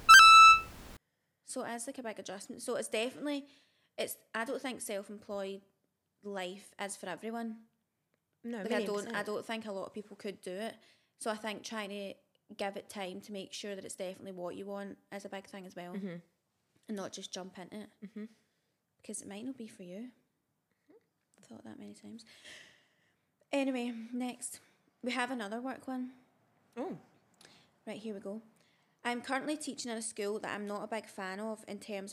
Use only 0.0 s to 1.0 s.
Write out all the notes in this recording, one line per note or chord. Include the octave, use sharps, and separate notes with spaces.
E6
G6
E6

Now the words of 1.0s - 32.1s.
So it is like a big adjustment. So it's definitely, it's. I don't think self-employed life is for everyone. no Like I don't, I don't think a lot of people could do it. So I think trying to give it time to make sure that it's definitely what you want is a big thing as well, Mm-hmm. and not just jump into it Mhm. because it might not be for you. I've thought that many times. Anyway, next we have another work one. oh Right, here we go. I'm currently teaching in a school that I'm not a big fan of in terms